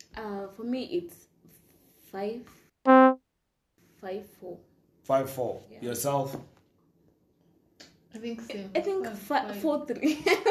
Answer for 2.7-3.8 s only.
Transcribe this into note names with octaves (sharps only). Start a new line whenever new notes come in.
C4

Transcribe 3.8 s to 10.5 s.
five, four. Five four. Yeah. Yourself I think same. I think Five, fi- five. four, three.